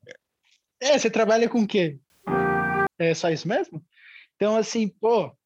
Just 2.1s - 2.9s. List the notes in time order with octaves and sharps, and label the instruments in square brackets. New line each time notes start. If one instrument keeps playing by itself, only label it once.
[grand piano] G1 F2 D3 A#3 [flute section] G4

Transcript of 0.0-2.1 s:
É, você trabalha com o quê?